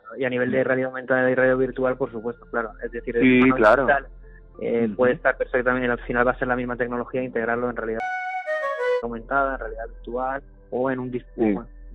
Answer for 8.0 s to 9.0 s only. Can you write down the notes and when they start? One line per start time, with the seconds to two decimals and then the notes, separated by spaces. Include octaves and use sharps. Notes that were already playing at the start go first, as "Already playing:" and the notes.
Already playing: F#5
8.46 D#5
8.62 C#5
8.77 B4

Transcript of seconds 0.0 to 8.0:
y a nivel de radio aumentada y radio virtual, por supuesto, claro. Es decir, sí, claro. eh, puede estar perfectamente, al final va a ser la misma tecnología, integrarlo en realidad